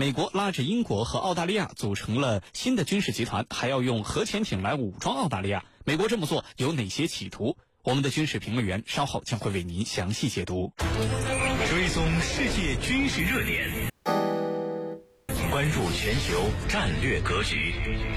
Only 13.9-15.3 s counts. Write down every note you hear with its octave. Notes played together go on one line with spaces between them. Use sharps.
E3 G3 G#3 B3 D4 G#4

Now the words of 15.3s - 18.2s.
关注全球战略格局。